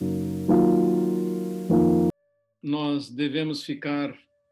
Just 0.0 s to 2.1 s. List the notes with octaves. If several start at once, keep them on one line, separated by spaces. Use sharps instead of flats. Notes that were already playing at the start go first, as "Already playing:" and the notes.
Already playing: F#2 C#3 F#3 A#3 D#4
D#3 F#3 A#3 F4
F2 D#3 A#3 F4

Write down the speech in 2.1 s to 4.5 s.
nós devemos ficar